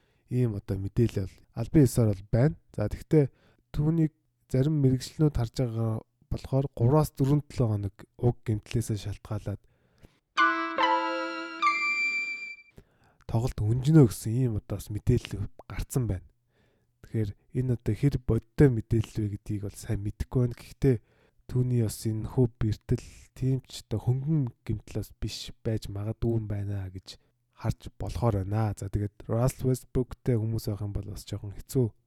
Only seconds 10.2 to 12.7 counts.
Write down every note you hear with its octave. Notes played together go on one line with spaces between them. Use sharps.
E4 C6 D6 F#6
E4 C5 A5 B5 F6
D6 C7 D7